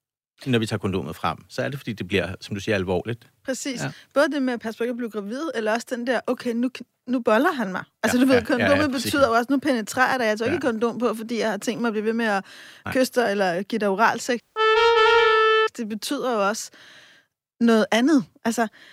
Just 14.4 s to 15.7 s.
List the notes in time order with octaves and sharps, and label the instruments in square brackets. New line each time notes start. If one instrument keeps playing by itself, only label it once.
[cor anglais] A4
A#4
A4
A#4
A4